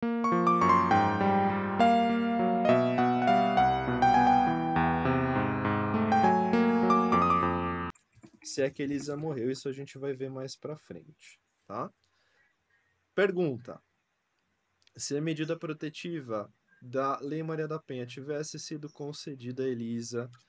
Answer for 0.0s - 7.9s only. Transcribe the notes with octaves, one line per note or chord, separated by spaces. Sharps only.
A#3
C#6
F3
D6
F#2 C#6
C6
G#2 G5
G3
G3
A#3 F5
A#3
F#3
D#5
B2 E5
B2 F#5
F#5
G3 F5
C2 F#5
B2
G5
B3 G#5
G5
E3
E2
C3
G#2
G#2
A3
G5
F#3 G#5
A#3
F#3
D6
F2 D6
D#6
D6
F2